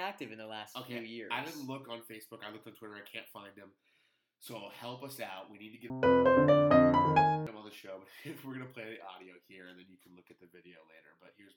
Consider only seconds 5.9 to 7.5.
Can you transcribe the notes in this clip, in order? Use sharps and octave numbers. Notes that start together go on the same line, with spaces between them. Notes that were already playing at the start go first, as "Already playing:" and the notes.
Already playing: C3
F2 B4
C5
D3
D5
F2 D#5
B5
D#3
G#5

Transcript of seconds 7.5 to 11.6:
him on the show. We're gonna play the audio here, and then you can look at the video later. But here's